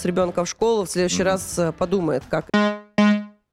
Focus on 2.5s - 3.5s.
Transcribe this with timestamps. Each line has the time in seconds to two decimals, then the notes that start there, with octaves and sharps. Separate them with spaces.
2.54 G#3
2.98 G#3